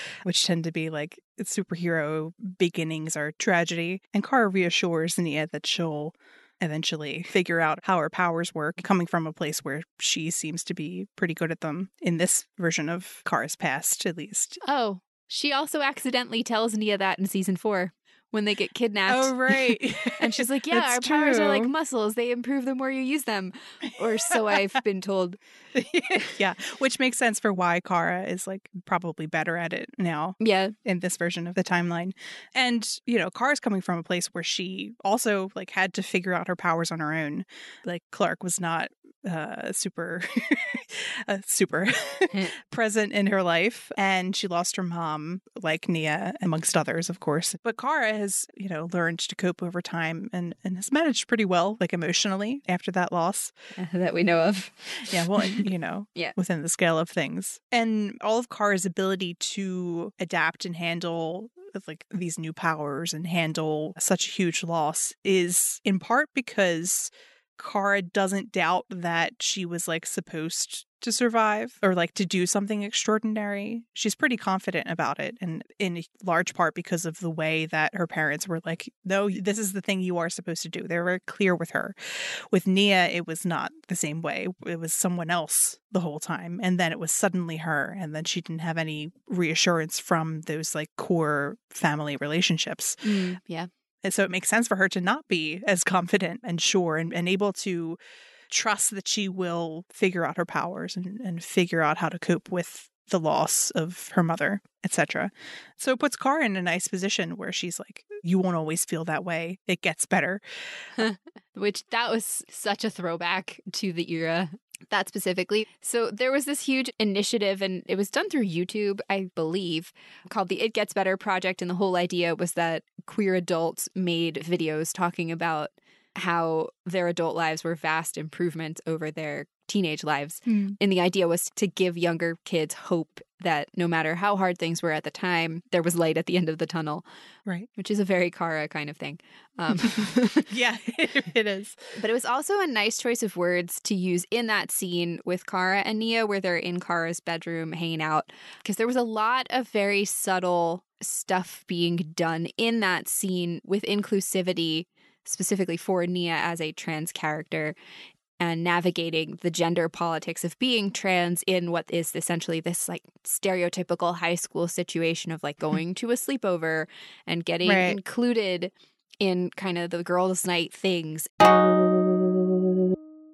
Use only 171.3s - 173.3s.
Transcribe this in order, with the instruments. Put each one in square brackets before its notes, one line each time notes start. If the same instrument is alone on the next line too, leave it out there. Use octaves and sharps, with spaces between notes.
[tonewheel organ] F#3 [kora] D#4 [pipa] F#4 G#4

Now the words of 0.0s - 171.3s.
which tend to be like superhero beginnings or tragedy. And Kara reassures Nia that she'll eventually figure out how her powers work, coming from a place where she seems to be pretty good at them in this version of Kara's past, at least. Oh, she also accidentally tells Nia that in season four when they get kidnapped. Oh, right. And she's like, Yeah, our powers are like muscles. They improve the more you use them. Or so I've been told. yeah, which makes sense for why Kara is like probably better at it now. Yeah. in this version of the timeline. And, you know, Kara's coming from a place where she also like had to figure out her powers on her own. Like Clark was not uh super uh, super present in her life and she lost her mom like Nia amongst others of course but Kara has you know learned to cope over time and and has managed pretty well like emotionally after that loss that we know of. yeah, well, you know, Yeah. within the scale of things. And all of Kara's ability to adapt and handle like these new powers and handle such a huge loss is in part because Kara doesn't doubt that she was like supposed to survive or like to do something extraordinary. She's pretty confident about it and in large part because of the way that her parents were like, "No, this is the thing you are supposed to do." They were very clear with her. With Nia, it was not the same way. It was someone else the whole time and then it was suddenly her and then she didn't have any reassurance from those like core family relationships. Mm, yeah. And so it makes sense for her to not be as confident and sure and, and able to trust that she will figure out her powers and, and figure out how to cope with the loss of her mother, etc. So it puts Kara in a nice position where she's like, you won't always feel that way. It gets better. Which that was such a throwback to the era. That specifically. So there was this huge initiative, and it was done through YouTube, I believe, called the It Gets Better Project. And the whole idea was that queer adults made videos talking about how their adult lives were vast improvements over their teenage lives. And the idea was to give younger kids hope that no matter how hard things were at the time, there was light at the end of the tunnel, Right. which is a very Kara kind of thing. Um, Yeah, it is. but it was also a nice choice of words to use in that scene with Kara and Nia, where they're in Kara's bedroom hanging out, because there was a lot of very subtle stuff being done in that scene with inclusivity, specifically for Nia as a trans character. And navigating the gender politics of being trans in what is essentially this like stereotypical high school situation of like hmm. going to a sleepover and getting Right. included in kind of the girls' night things.